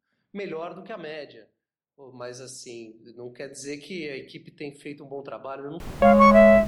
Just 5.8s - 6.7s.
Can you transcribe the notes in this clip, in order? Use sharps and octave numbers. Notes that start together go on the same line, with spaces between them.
G#3 C#5 F5
C#6
E5